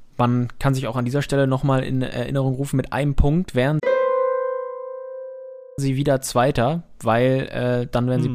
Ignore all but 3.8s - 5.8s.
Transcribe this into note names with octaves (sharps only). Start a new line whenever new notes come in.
B4 C5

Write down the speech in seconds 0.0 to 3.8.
man kann sich auch an dieser Stelle nochmal in Erinnerung rufen, mit einem Punkt wären